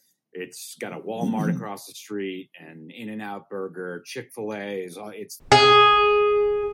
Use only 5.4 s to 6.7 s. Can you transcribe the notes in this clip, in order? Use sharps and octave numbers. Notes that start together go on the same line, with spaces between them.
G#4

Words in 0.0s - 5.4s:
it's got a Walmart across the street and In and Out Burger, Chick fil A is it's